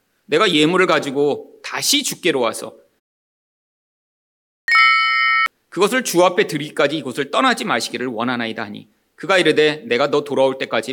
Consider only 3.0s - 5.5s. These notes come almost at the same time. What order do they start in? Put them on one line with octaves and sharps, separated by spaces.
A#6 C#7 E6 C7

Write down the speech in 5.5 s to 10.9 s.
그것을 주 앞에 드리기까지 이곳을 떠나지 마시기를 원하나이다 하니 그가 이르되 내가 너 돌아올 때까지